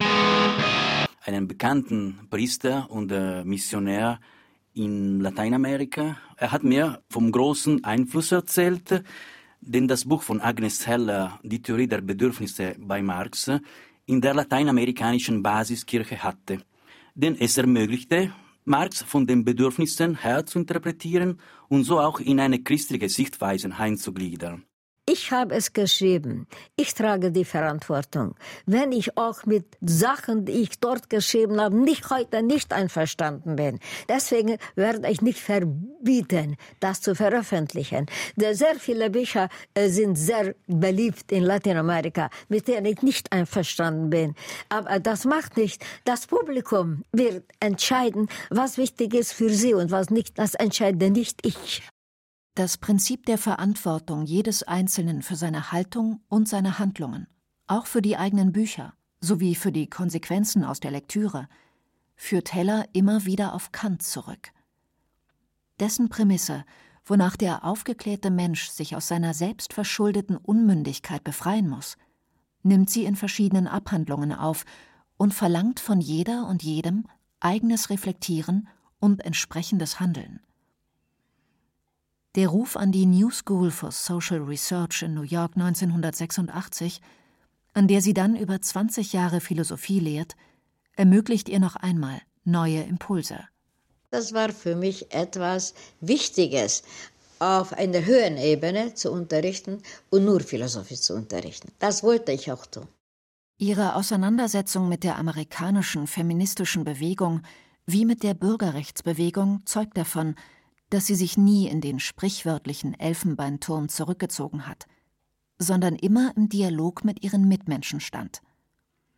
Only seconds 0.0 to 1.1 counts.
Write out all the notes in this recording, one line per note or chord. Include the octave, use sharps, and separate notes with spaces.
G#3 B3
D2 D#5